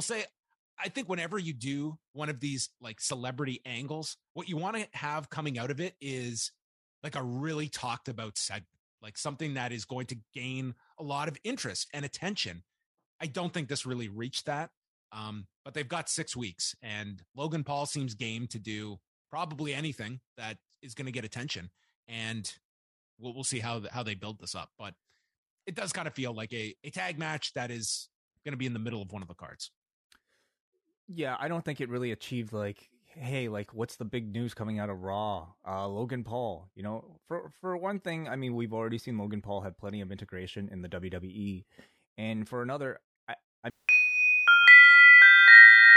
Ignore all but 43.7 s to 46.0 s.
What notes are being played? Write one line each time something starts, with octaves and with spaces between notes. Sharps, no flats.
D#7
F6
B6
G6
A#6